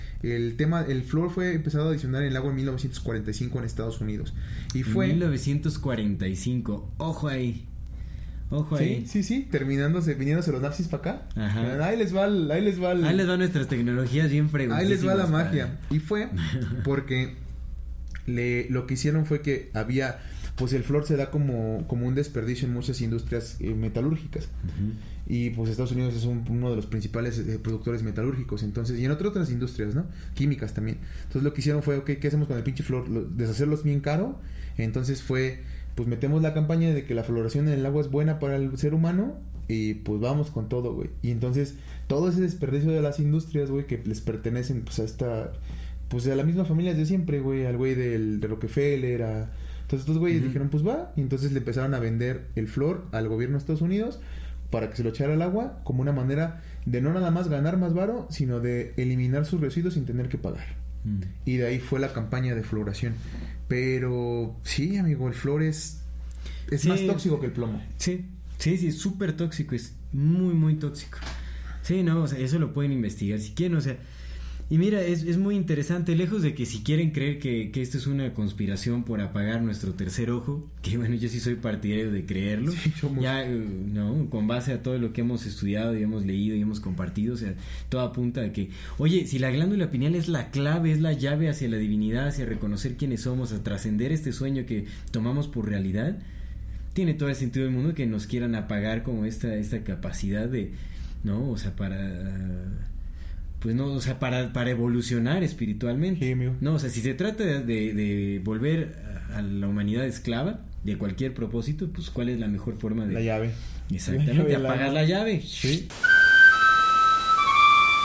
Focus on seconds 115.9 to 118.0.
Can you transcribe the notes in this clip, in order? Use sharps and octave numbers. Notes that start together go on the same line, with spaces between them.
F#6
G6
E6
D6
C#6
D6